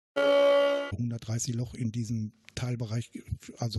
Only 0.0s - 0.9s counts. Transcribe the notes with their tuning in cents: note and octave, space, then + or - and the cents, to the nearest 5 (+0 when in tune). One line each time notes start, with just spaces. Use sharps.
C#4 +35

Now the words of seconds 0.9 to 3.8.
130 Loch in diesem Teilbereich, also